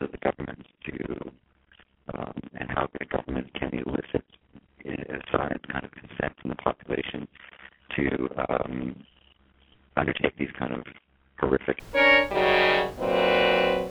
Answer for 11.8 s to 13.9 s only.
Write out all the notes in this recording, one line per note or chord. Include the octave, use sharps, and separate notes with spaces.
C#4 D4 A#4 C#5
F#2 C#3 G3 D#4 F#4
A#2 F#3 C4 D#4 B4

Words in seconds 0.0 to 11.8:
of the government to um, and how the government can elicit a kind of consent from the population to um, undertake these kind of horrific